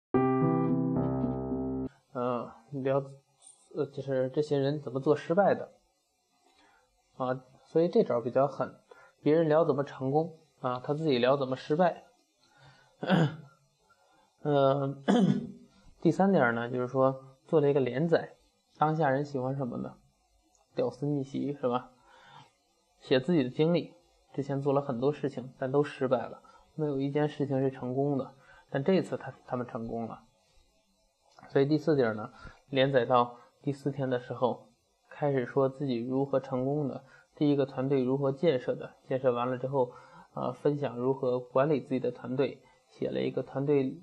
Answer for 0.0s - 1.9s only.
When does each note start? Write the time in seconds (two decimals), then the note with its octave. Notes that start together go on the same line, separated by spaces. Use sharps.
0.14 C3 G4
0.41 E3
0.69 C3
0.96 C2
1.23 C2
1.51 C3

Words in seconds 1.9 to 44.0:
呃聊呃就是这些人怎么做失败的啊。所以这招比较狠，别人聊怎么成功啊，他自己聊怎么失败。嗯，第三点呢，就是说做了一个连载，当下人喜欢什么呢？屌丝逆袭是吧？写自己的经历，之前做了很多事情，但都失败了，没有一件事情是成功的。但这次他他们成功了。所以第四点呢，连载到第四天的时候，开始说自己如何成功的。第一个团队如何建设的？建设完了之后，呃，分享如何管理自己的团队，写了一个团队